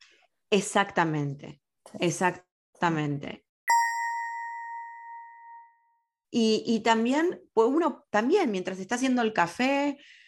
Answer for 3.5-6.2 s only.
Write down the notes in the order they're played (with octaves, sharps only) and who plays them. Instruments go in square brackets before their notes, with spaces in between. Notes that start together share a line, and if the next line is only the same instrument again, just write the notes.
[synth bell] A#5 A#6 B6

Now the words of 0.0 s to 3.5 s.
Exactamente, exactamente.